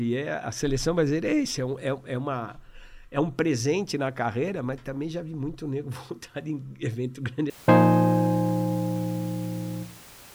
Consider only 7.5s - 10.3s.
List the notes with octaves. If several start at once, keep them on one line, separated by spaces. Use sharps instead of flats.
A#2 F3 D#4 C5 G#5